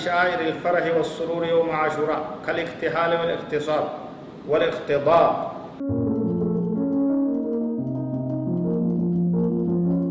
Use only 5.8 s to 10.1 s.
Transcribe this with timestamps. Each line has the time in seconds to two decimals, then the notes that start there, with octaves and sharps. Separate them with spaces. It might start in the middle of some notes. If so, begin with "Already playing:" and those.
Already playing: C#4
5.89 A#2
6.06 A3
6.23 F3
6.41 A3
6.57 A3
6.75 C#4
6.92 C#4
7.09 D#4
7.26 A#3
7.44 A#3
7.61 D#4
7.78 C3
7.95 D#4
8.12 C3
8.30 D#4
8.47 F3
8.64 A#3
8.81 F3
8.98 F3
9.15 F3
9.33 A#3
9.50 F3
9.67 F3
9.85 C#4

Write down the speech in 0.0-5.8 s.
شعائر الفرح والسرور يوم عاشوراء كالاكتهال والاقتصاد والاقتضاب